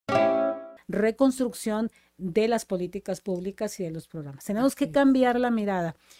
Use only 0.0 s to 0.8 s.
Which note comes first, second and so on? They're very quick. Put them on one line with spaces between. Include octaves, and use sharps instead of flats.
C#4 G4 E4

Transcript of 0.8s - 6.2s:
reconstrucción de las políticas públicas y de los programas. Tenemos que cambiar la mirada.